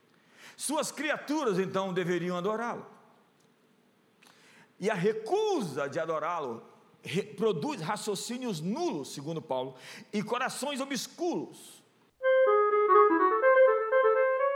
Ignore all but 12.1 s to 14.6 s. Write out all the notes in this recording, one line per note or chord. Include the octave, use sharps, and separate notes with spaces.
C5
G#4
G#4
F#4
G#4
E4
F#4
A4
C5
C5
A4
A4
C5
A4
C5
C#5